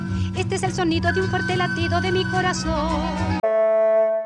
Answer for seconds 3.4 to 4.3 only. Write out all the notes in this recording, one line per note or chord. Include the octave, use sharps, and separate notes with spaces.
A3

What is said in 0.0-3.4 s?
Este es el sonido de un fuerte latido de mi corazón.